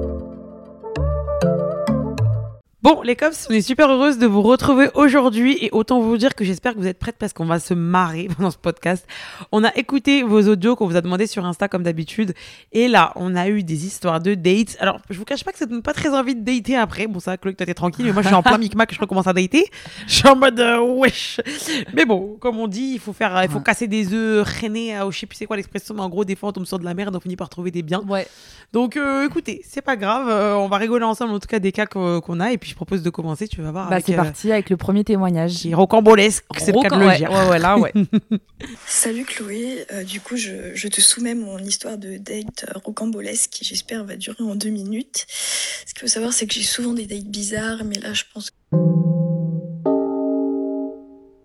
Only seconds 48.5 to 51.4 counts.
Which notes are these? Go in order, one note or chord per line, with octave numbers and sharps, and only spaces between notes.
D#3 E3 F#3 C5
C#4 G4 A4 D#5